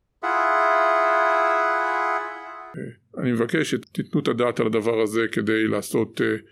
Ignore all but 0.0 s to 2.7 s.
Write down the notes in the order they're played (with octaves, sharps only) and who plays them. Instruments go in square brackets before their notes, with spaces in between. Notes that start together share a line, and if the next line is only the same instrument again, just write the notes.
[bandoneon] E4 F4 G#4 E5 F#5